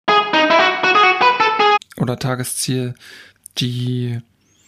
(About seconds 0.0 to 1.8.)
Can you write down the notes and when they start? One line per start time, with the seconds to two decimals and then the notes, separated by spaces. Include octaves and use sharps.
0.09 G#4
0.34 D#4
0.50 E4
0.59 F#4
0.84 F#4
0.95 G#4
1.03 F#4
1.22 B4
1.40 A4
1.60 G#4